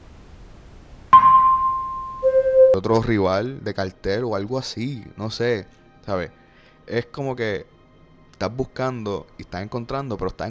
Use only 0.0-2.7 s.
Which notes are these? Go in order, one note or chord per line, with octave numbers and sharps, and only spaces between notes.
C6
C5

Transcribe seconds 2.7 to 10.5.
otro rival de cartel o algo así, no sé, ¿sabes? Es como que estás buscando y estás encontrando, pero estás